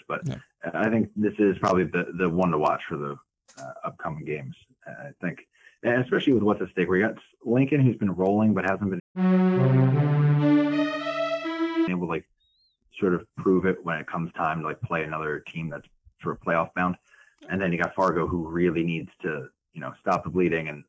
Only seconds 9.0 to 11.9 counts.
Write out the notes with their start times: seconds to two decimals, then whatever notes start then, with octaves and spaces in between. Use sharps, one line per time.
9.15 F#3
9.55 C3
9.90 D3
10.36 D4
10.69 D#5
10.98 E5
11.42 E4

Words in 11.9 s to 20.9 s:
able to like sort of prove it when it comes time to like play another team that's sort of playoff bound. And then you got Fargo, who really needs to you know stop the bleeding and